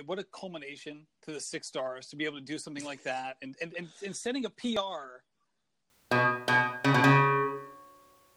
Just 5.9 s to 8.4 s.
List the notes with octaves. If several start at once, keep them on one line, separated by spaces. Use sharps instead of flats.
B2
B2
C#3
B2
C#3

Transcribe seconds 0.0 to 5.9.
What a culmination to the six stars to be able to do something like that, and and and, and setting a PR